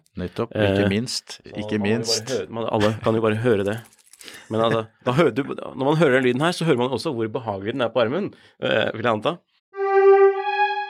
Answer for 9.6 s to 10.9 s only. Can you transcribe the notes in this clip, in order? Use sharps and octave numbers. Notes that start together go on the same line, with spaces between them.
G4
G#5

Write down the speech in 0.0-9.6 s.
Nettopp. Eh, Ikke minst. Eh, Ikke minst. høre- man, alle kan jo bare høre det. Men altså, du, når man hører den lyden her, så hører man også hvor behagelig den er på armen, eh, vil jeg anta.